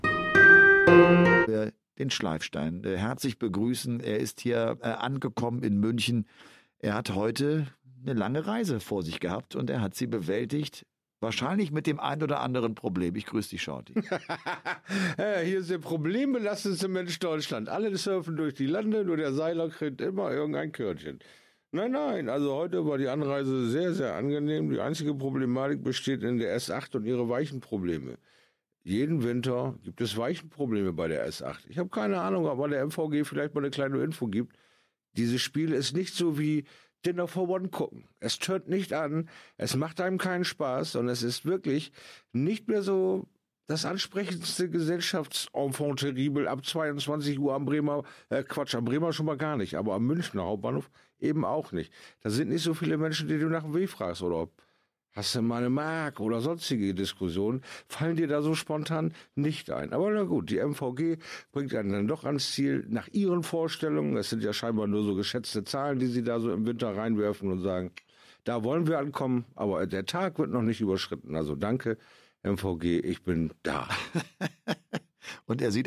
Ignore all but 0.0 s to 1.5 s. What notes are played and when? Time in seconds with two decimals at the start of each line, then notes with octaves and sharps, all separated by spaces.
0.04 D#5
0.35 G4
0.87 F3
1.25 A#4